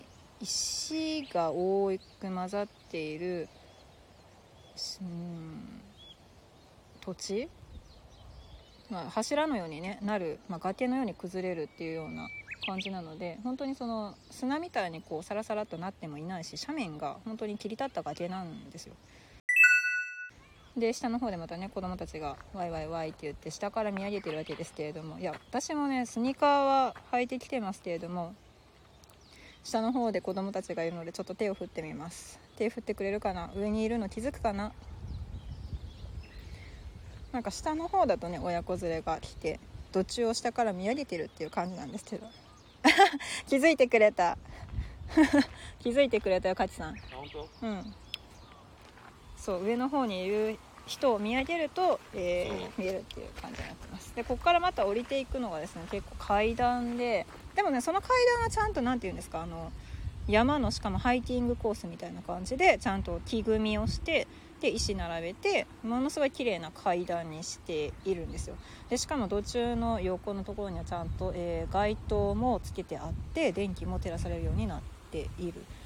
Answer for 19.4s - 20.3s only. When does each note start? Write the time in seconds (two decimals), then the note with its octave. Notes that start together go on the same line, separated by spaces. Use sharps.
19.49 B6
19.56 E7
19.63 F#6